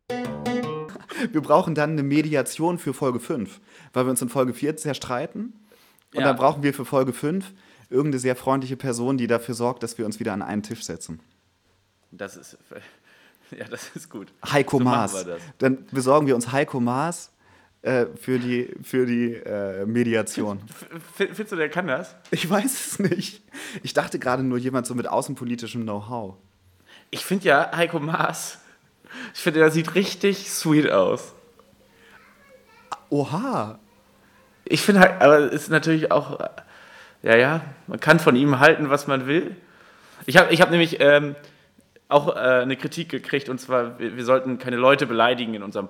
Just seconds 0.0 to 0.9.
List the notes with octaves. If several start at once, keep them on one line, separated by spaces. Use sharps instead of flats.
B3
D2
B3
D#3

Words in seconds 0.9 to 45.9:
wir brauchen dann eine Mediation für Folge 5, weil wir uns in Folge 4 zerstreiten. Und Ja. dann brauchen wir für Folge 5 irgendeine sehr freundliche Person, die dafür sorgt, dass wir uns wieder an einen Tisch setzen. Das ist. Ja, das ist gut. Heiko So Maas. Dann besorgen wir uns Heiko Maas äh, für die, für die äh, Mediation. Findest du, der kann das? Ich weiß es nicht. Ich dachte gerade nur jemand so mit außenpolitischem Know-how. Ich finde ja Heiko Maas. Ich finde, der sieht richtig sweet aus. Oha. Ich finde halt, aber es ist natürlich auch, ja, ja, man kann von ihm halten, was man will. Ich habe ich hab nämlich ähm, auch äh, eine Kritik gekriegt und zwar, wir, wir sollten keine Leute beleidigen in unserem